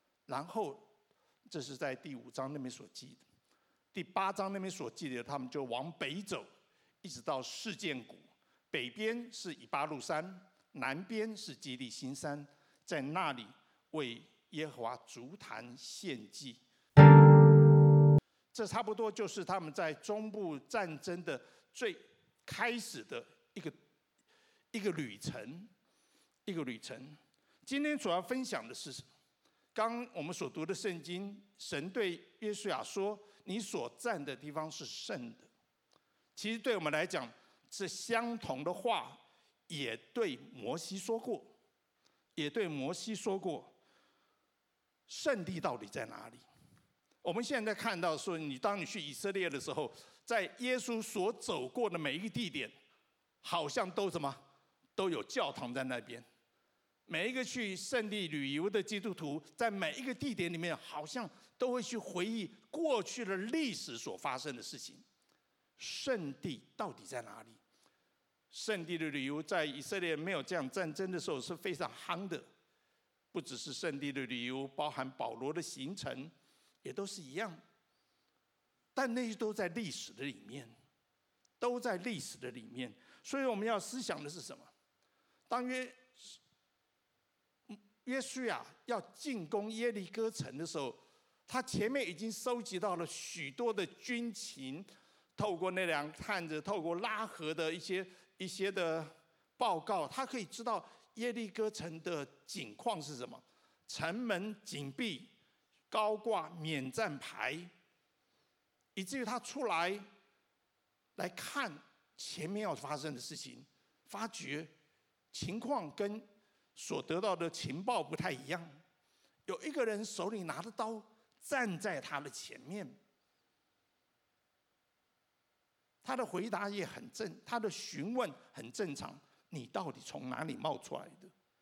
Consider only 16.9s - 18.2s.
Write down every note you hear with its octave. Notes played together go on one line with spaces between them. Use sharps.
D3 G3 A#3 D4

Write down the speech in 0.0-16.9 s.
然后这是在第五章那边所记的，第八章那边所记的，他们就往北走，一直到示剑谷，北边是以巴路山，南边是基利新山，在那里为。耶和华足坛献祭，